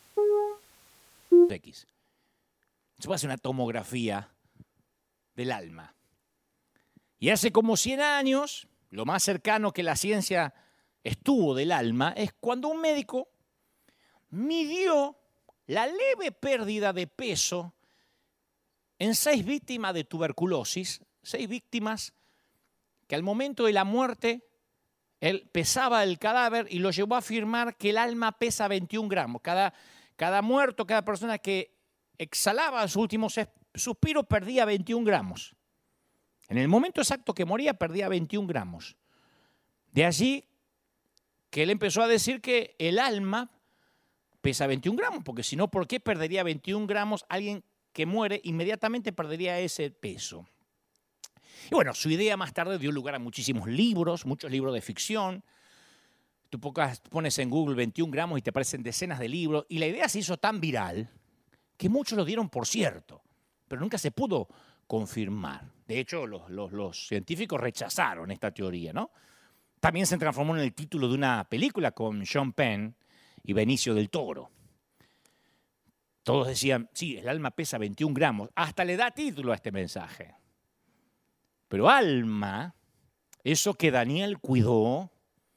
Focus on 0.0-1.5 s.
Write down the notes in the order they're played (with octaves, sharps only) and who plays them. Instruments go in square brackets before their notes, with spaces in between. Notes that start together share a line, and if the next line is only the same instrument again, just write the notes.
[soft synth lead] G#4
F4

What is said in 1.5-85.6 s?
X. Se puede hacer una tomografía del alma. Y hace como 100 años, lo más cercano que la ciencia estuvo del alma es cuando un médico midió la leve pérdida de peso en seis víctimas de tuberculosis, seis víctimas que al momento de la muerte él pesaba el cadáver y lo llevó a afirmar que el alma pesa 21 gramos. Cada, cada muerto, cada persona que exhalaba sus últimos suspiros perdía 21 gramos. En el momento exacto que moría perdía 21 gramos. De allí que él empezó a decir que el alma pesa 21 gramos, porque si no, ¿por qué perdería 21 gramos alguien que muere? Inmediatamente perdería ese peso. Y bueno, su idea más tarde dio lugar a muchísimos libros, muchos libros de ficción. Tú pones en Google 21 gramos y te aparecen decenas de libros. Y la idea se hizo tan viral que muchos lo dieron por cierto, pero nunca se pudo confirmar. De hecho, los, científicos rechazaron esta teoría, ¿no? También se transformó en el título de una película con Sean Penn y Benicio del Toro. Todos decían, sí, el alma pesa 21 gramos. Hasta le da título a este mensaje. Pero alma, eso que Daniel cuidó,